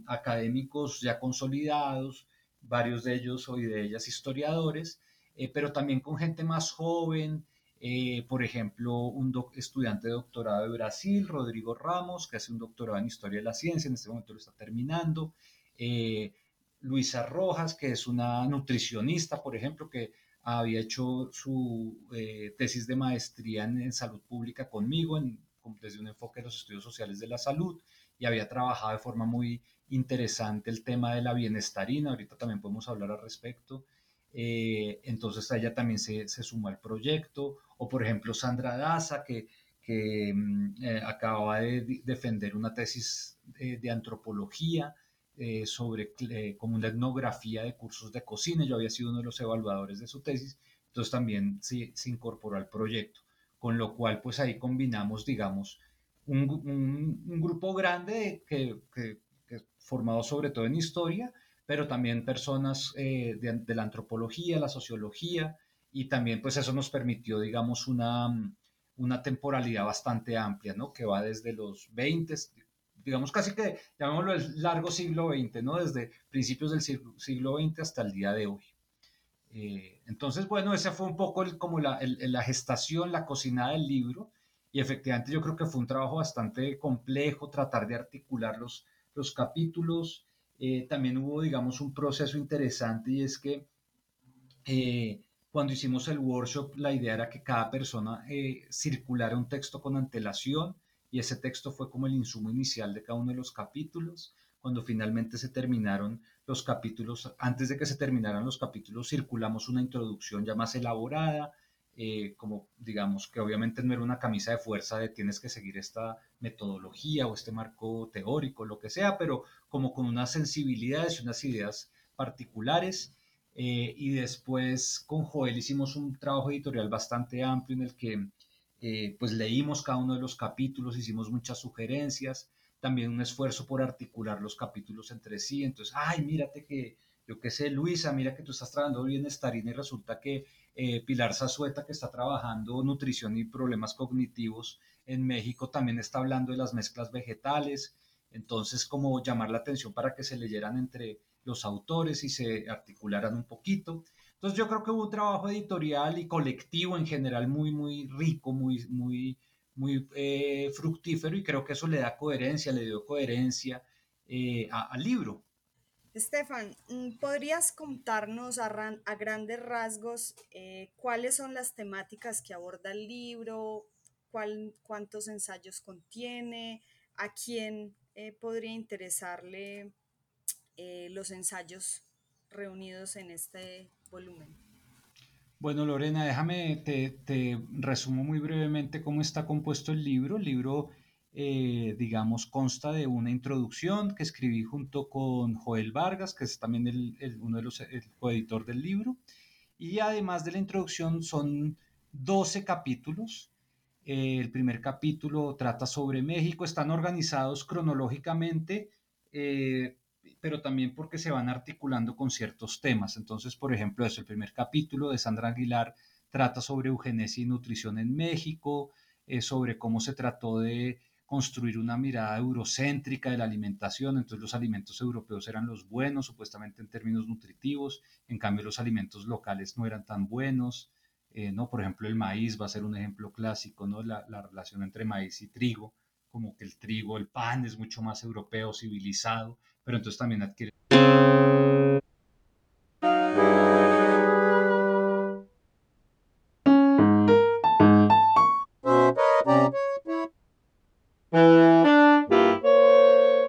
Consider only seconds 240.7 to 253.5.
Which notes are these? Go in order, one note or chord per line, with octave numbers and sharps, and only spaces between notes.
C#3 C4
F#3 D#4 F5
G2 G3 E4 G#4
G3 B4
C#4
G#2
A#4
A5
G#2
A5
C#6
B2 C#4 C5 E5
A#4 B4 C#5 D#5
C3 C#4 G4 D5 A#5
C#5
E4 C#5
E3
D4
G2 A#3 E4 F4 G4
A#3 C5 C#5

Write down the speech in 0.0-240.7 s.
académicos ya consolidados, varios de ellos hoy de ellas historiadores, eh, pero también con gente más joven, eh, por ejemplo, un estudiante de doctorado de Brasil, Rodrigo Ramos, que hace un doctorado en Historia de la Ciencia, en este momento lo está terminando. Eh, Luisa Rojas, que es una nutricionista, por ejemplo, que había hecho su tesis de maestría en, salud pública conmigo, desde un enfoque de los estudios sociales de la salud, y había trabajado de forma muy interesante el tema de la bienestarina. Ahorita también podemos hablar al respecto. Eh, entonces ella también se, sumó al proyecto, o por ejemplo Sandra Daza, que, que mm, eh, de defender una tesis de, antropología eh, sobre como una etnografía de cursos de cocina, yo había sido uno de los evaluadores de su tesis, entonces también se, se incorporó al proyecto, con lo cual pues ahí combinamos, digamos, un, un, grupo grande que, que, que formado sobre todo en historia, pero también personas eh, de, la antropología, la sociología, y también pues eso nos permitió, digamos, una, una temporalidad bastante amplia, ¿no? Que va desde los 20, digamos casi que, llamémoslo el largo siglo XX, ¿no? Desde principios del siglo, XX hasta el día de hoy. Eh, entonces, bueno, esa fue un poco como la, la, gestación, la cocinada del libro, y efectivamente yo creo que fue un trabajo bastante complejo tratar de articular los, los capítulos, eh, también hubo, digamos, un proceso interesante y es que eh, cuando hicimos el workshop, la idea era que cada persona eh, circulara un texto con antelación y ese texto fue como el insumo inicial de cada uno de los capítulos. Cuando finalmente se terminaron los capítulos, antes de que se terminaran los capítulos, circulamos una introducción ya más elaborada, eh, como digamos que obviamente no era una camisa de fuerza de tienes que seguir esta metodología o este marco teórico, lo que sea, pero como con unas sensibilidades y unas ideas particulares. Eh, y después con Joel hicimos un trabajo editorial bastante amplio en el que eh, pues leímos cada uno de los capítulos, hicimos muchas sugerencias, también un esfuerzo por articular los capítulos entre sí. Entonces, ay, mírate que, yo qué sé, Luisa, mira que tú estás trabajando bien Starina y resulta que eh, Pilar Zazueta, que está trabajando nutrición y problemas cognitivos en México, también está hablando de las mezclas vegetales. Entonces, como llamar la atención para que se leyeran entre los autores y se articularan un poquito. Entonces, yo creo que hubo un trabajo editorial y colectivo en general muy, muy rico, muy, muy, muy eh, fructífero y creo que eso le da coherencia, le dio coherencia eh, al libro. Estefan, mm, ¿podrías contarnos a, grandes rasgos eh, cuáles son las temáticas que aborda el libro, cuántos ensayos contiene, a quién podría interesarle eh, los ensayos reunidos en este volumen? Bueno, Lorena, déjame, te, te resumo muy brevemente cómo está compuesto el libro. El libro eh, digamos, consta de una introducción que escribí junto con Joel Vargas, que es también el, uno de los el coeditor del libro. Y además de la introducción son 12 capítulos. Eh, el primer capítulo trata sobre México, están organizados cronológicamente, eh, pero también porque se van articulando con ciertos temas. Entonces, por ejemplo, es el primer capítulo de Sandra Aguilar trata sobre eugenesia y nutrición en México, sobre cómo se trató de construir una mirada eurocéntrica de la alimentación, entonces los alimentos europeos eran los buenos, supuestamente en términos nutritivos, en cambio los alimentos locales no eran tan buenos, eh, ¿no? Por ejemplo, el maíz va a ser un ejemplo clásico, ¿no? La, relación entre maíz y trigo, como que el trigo, el pan es mucho más europeo, civilizado, pero entonces también adquiere